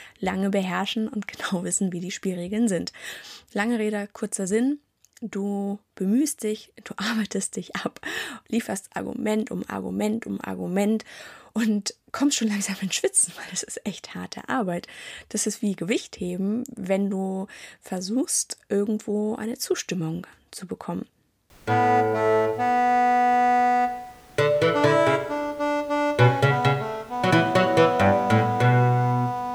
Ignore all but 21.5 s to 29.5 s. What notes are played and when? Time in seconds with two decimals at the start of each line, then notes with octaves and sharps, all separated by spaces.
21.67 A2 B3
22.13 A3
22.58 B3
24.38 D3
24.62 E3
24.75 D4
24.84 D3 E4
25.07 C#3
25.29 D4
25.59 D4
25.89 D4
26.19 B2 C#4
26.42 C#3
26.49 B3
26.65 C#3
26.80 A3
27.10 B3
27.24 F#3
27.32 E3
27.55 F#3
27.77 E3
28.00 G2
28.30 A2
28.60 B2